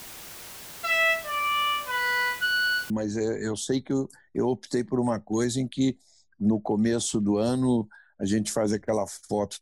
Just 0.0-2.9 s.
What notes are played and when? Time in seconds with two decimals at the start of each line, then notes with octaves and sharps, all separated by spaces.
0.84 E5
1.25 D5
1.87 B4
2.42 F#6